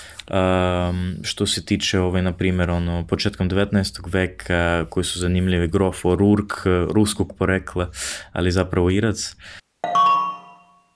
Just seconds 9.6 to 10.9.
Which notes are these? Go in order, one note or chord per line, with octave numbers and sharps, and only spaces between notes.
F5
C#6
B5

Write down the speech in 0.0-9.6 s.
um, što se tiče, ovaj, na primjer, ono, početkom 19. veka, koji su zanimljive, Grofo Rurk, ruskog porekla, ali zapravo Irac.